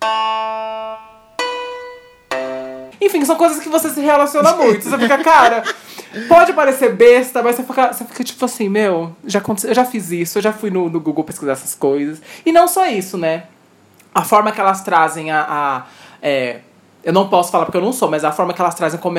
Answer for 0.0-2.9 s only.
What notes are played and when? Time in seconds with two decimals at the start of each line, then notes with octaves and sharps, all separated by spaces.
0.02 A3
1.39 B4
2.31 C3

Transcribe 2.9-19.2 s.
Enfim, são coisas que você se relaciona muito. Você fica, cara, pode parecer besta, mas você fica, você fica tipo assim, meu, já aconteceu, eu já fiz isso, eu já fui no, no Google pesquisar essas coisas. E não só isso, né? A forma que elas trazem a, a é, eu não posso falar porque eu não sou, mas a forma que elas trazem como